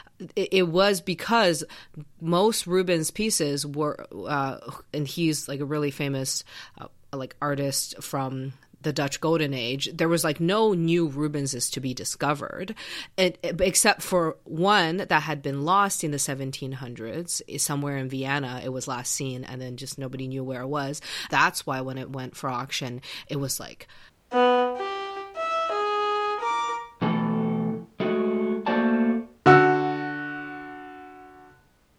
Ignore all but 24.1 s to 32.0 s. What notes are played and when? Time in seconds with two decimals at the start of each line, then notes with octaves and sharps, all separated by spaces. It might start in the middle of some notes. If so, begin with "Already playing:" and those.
24.33 B3
24.76 G4
25.37 E5
25.72 G#4
26.40 A#4 D6
27.02 B2 E3 A3 A4
28.00 G#3 A3 F#4
28.66 A3 A#3 F#4 C5 D5 A5
29.46 D3 F#4 E6